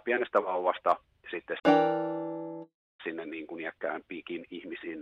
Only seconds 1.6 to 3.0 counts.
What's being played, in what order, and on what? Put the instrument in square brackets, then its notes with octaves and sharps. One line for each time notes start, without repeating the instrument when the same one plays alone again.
[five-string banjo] E3 D4 A#4 G5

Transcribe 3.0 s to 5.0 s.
sinne niin kuin iäkkään piikin ihmisiin,